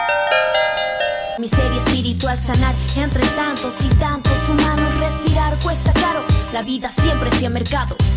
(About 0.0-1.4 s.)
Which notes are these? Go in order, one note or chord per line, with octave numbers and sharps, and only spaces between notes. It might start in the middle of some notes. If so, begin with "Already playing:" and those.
Already playing: F5 G5 A5 A#5 D#6 F6 G6
D5
F5
C5 D#5
D#5 G5
D#5 G5
D5 F5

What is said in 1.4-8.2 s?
Miseria espiritual sanar entre tantos y tantos humanos. La vida siempre se ha mercado.